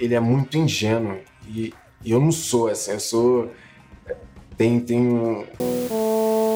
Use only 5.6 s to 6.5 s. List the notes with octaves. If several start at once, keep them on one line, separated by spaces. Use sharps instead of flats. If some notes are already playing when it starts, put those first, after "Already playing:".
Already playing: E2 B2 F#3 B3
A3